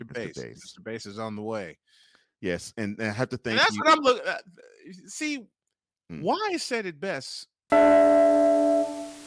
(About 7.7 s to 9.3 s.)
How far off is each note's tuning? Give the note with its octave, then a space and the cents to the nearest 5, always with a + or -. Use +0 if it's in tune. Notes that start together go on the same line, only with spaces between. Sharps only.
D4 +0 G#4 +0 E5 +20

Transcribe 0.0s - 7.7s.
Mr. Bass. Mr. Bass is on the way. Yes, and, and I have to thank And that's you. what I'm looking. at. See, Hmm. why said it best